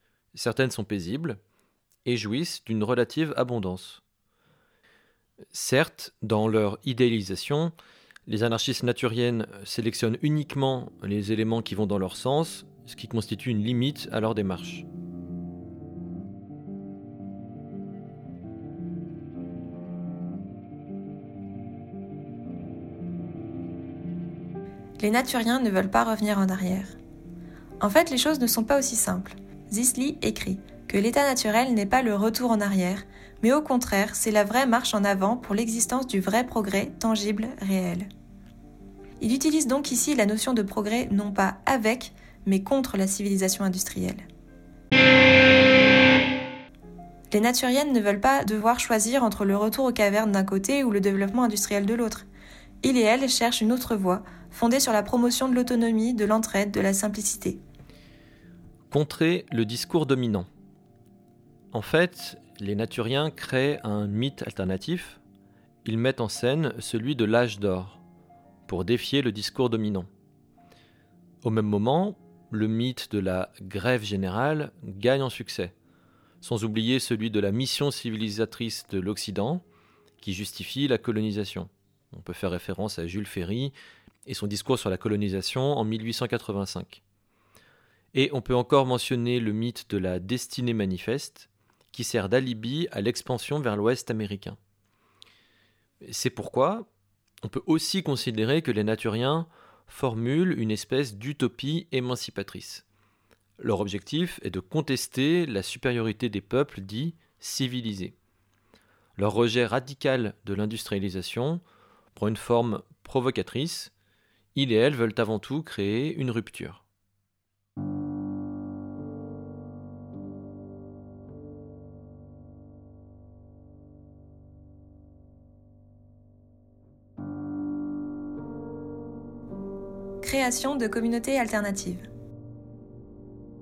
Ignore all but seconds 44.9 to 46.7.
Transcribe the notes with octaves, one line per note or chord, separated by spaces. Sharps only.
C4 D4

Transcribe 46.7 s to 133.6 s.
Les naturiennes ne veulent pas devoir choisir entre le retour aux cavernes d'un côté ou le développement industriel de l'autre. Il et elle cherchent une autre voie, fondée sur la promotion de l'autonomie, de l'entraide, de la simplicité. Contrer le discours dominant. En fait, les naturiens créent un mythe alternatif. Ils mettent en scène celui de l'âge d'or, pour défier le discours dominant. Au même moment, le mythe de la grève générale gagne en succès, sans oublier celui de la mission civilisatrice de l'Occident, qui justifie la colonisation. On peut faire référence à Jules Ferry et son discours sur la colonisation en 1885. Et on peut encore mentionner le mythe de la destinée manifeste, qui sert d'alibi à l'expansion vers l'ouest américain. C'est pourquoi on peut aussi considérer que les naturiens formulent une espèce d'utopie émancipatrice. Leur objectif est de contester la supériorité des peuples dits civilisés. Leur rejet radical de l'industrialisation prend une forme provocatrice. Il et elle veulent avant tout créer une rupture. Création de communautés alternatives.